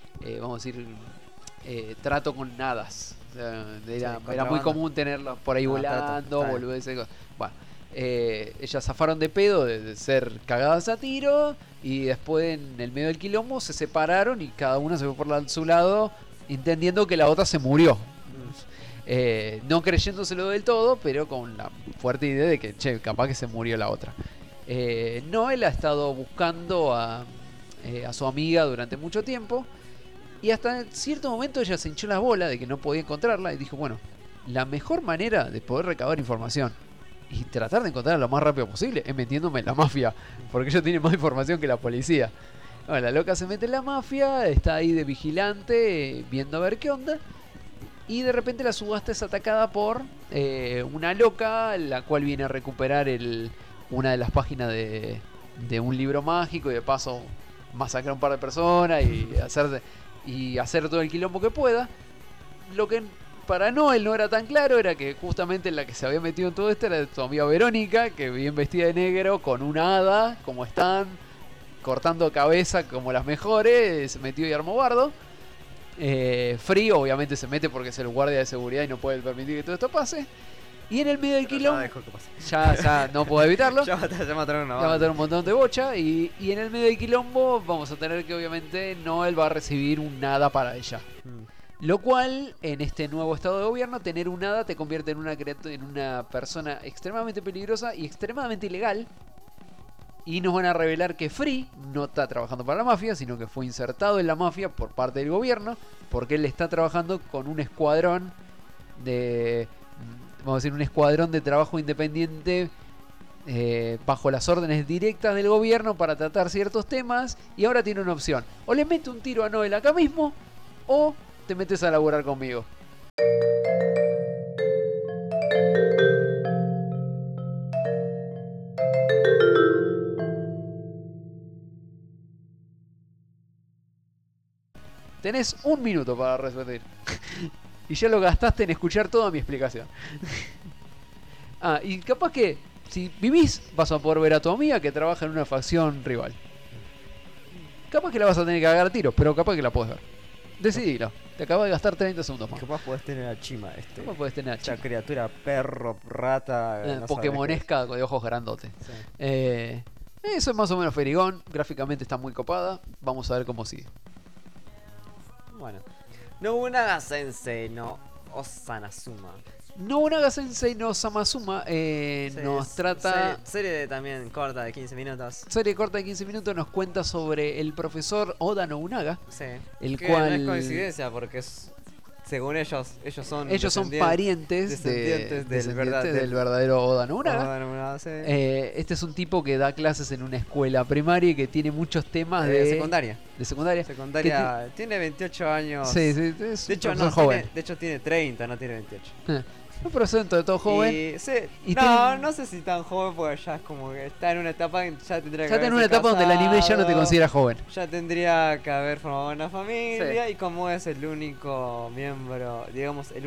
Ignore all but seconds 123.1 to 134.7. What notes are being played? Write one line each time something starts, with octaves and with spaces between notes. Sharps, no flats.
A#2 F3 A#4 D5
A#4 D5
A2 F3 C5 E5
A#4 D5
A#4 D5
C3 E3
A2 E3 A4 C5
A2 F3
E5
D5
A#2 F3 A4 C5
G4 A#4
C5
C3 E3 G4 A#4
C3 F3
C3 F3
C3 F3
E5
A#2 F3 A#4 D5
A2 F3
C3 E3 C5 E5
C5 E5
A4 C5
A2 E3 G4 A#4
F4 A4
E4 G4
A2 F3
A2 E3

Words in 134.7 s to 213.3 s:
Tenés un minuto para resolver. y ya lo gastaste en escuchar toda mi explicación. ah, y capaz que si vivís vas a poder ver a tu amiga que trabaja en una facción rival. Capaz que la vas a tener que cagar a tiros, pero capaz que la puedes ver. Decidilo. Te acabas de gastar 30 segundos más. Capaz podés tener a Chima, este. Capaz podés tener a Esta Chima. criatura, perro, rata. Eh, no Pokémonesca de ojos grandotes. qué. Sí. Eh, eso es más o menos Ferigón. Gráficamente está muy copada. Vamos a ver cómo sigue. Bueno. Nobunaga Sensei no Osanazuma. Nobunaga Sensei no Samazuma eh, nos trata. Serie, serie de también corta de 15 minutos. Serie corta de 15 minutos nos cuenta sobre el profesor Oda Nobunaga. Sí. El que cual- No es coincidencia porque es. Según ellos, ellos son. Ellos son parientes, de- descendientes del, descendientes verdad- del verdadero Oda Nobunaga. Oda Nobunaga, sí. Eh, este es un tipo que da clases en una escuela primaria y que tiene muchos temas Eh, de secundaria. De secundaria. Secundaria. Tiene 28 años. Sí, sí, es De hecho, no, joven. Tiene, de hecho tiene 30, no tiene 28. Eh, un profesor dentro de todo joven. Y, sí, Y no, no sé si tan joven porque ya es como que está en una etapa que ya tendría que Ya está en una etapa donde el anime ya no te considera joven. Ya tendría que haber formado una familia y como es el único miembro, digamos, el